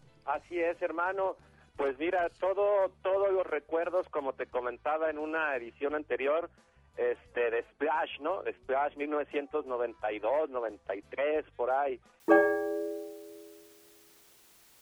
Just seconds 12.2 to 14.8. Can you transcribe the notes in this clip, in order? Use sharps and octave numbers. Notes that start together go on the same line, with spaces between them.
E4 G#4 D5 G5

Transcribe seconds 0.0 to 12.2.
Así es, hermano. Pues mira, todo, todos los recuerdos, como te comentaba en una edición anterior, este, de Splash, ¿no? Splash 1992, 93, por ahí,